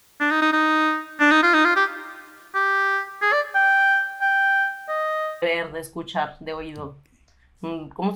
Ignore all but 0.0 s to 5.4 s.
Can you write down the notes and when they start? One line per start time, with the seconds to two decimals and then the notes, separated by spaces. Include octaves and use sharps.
0.20 D4
0.31 D#4
0.42 D#4
0.53 D#4
1.20 D4
1.31 D#4
1.43 F4
1.54 D#4
1.65 F4
1.76 G4
2.55 G4
3.22 G#4
3.33 D5
3.55 G5
4.22 G5
4.89 D#5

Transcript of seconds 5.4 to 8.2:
ver, de escuchar, de oído. Mm, ¿Cómo